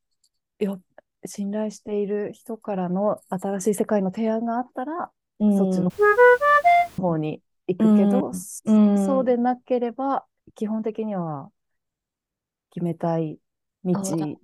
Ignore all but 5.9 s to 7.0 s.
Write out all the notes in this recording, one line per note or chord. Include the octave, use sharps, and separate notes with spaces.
G#4
B4
D5
F5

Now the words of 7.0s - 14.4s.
方に行うくけん。ど、うそそうでん。なければ、基本的には決めたい道そう